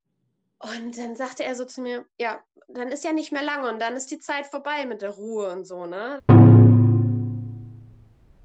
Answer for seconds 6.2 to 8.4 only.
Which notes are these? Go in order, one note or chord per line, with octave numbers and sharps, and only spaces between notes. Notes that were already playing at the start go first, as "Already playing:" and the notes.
A2 C#3 F3 B3 C#4 F4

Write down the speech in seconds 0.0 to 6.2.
Und dann sagte er so zu mir, ja, dann ist ja nicht mehr lange und dann ist die Zeit vorbei mit der Ruhe und so, ne?